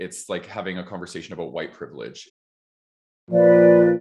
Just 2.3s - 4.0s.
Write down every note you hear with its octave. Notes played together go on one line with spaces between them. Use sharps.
A#2 F3 B4 D5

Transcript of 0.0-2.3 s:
It's like having a conversation about white privilege.